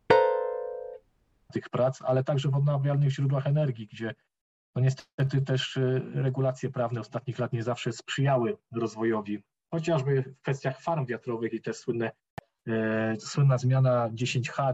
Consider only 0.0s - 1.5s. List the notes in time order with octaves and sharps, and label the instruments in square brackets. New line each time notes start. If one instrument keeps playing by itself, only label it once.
[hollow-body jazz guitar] A4 B4 C5 D5 F5 A#5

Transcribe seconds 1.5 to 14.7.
tych prac, ale także w odnawialnych źródłach energii, gdzie no niestety też y, regulacje prawne ostatnich lat nie zawsze sprzyjały rozwojowi, chociażby w kwestiach farm wiatrowych i te słynne, e, słynna zmiana 10H,